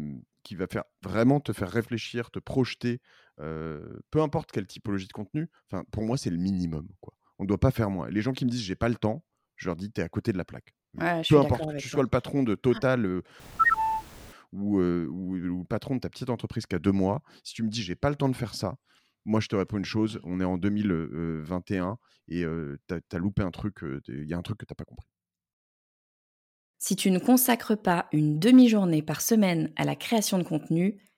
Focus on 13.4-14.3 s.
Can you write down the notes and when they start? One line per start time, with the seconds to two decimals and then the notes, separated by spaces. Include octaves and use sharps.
13.60 E6
13.65 A#6
13.71 E6
13.76 A5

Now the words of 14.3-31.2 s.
ou, ou, le patron de ta petite entreprise qui a deux mois, si tu me dis j'ai pas le temps de faire ça, moi je te réponds une chose, on est en 2021 et tu as, loupé un truc, il y a un truc que tu n'as pas compris. Si tu ne consacres pas une demi-journée par semaine à la création de contenu,